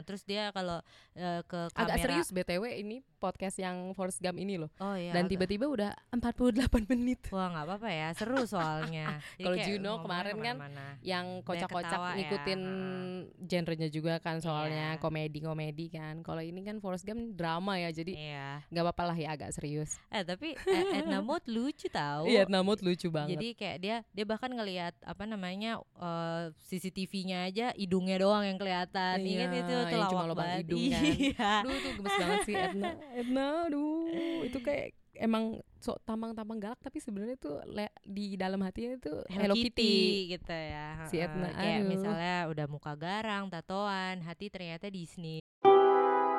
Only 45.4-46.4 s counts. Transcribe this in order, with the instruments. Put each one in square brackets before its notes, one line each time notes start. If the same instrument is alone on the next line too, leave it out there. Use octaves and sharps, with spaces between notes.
[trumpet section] C4 E4 G#4 B4 [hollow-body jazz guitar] G4